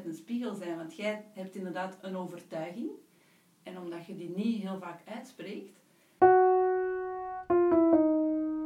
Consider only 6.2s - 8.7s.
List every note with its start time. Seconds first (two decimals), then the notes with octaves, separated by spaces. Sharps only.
6.22 F#4
7.50 F4
7.71 E4
7.93 D#4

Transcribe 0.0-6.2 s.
een spiegel zijn. Want jij hebt inderdaad een overtuiging. En omdat je die niet heel vaak uitspreekt,